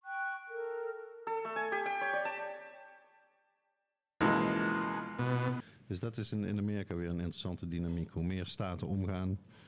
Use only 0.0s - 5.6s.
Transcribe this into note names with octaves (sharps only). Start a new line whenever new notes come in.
G5 C#6 F#6
A4 A#4
A4
A3
G#5
G4
G5
C#5
D5
A5
C#2 B2 E3 F3 G#3 A#3
B2